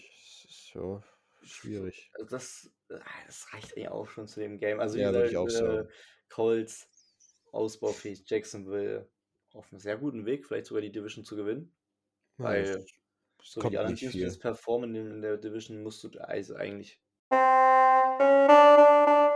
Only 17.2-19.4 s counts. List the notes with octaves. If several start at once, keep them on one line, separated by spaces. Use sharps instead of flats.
C4
C#4
D4
D4
D4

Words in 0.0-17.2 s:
ich, so, schwierig. Also das, ah, das reicht eigentlich auch schon zu dem Game. Also, Ja, würde ich auch sagen. äh, Colts, ausbaufähig, Jacksonville auf einem sehr guten Weg, vielleicht sogar die Division zu gewinnen. Ja, Weil, so wie die anderen Teams viel. jetzt performen in, der Division, musst du also eigentlich,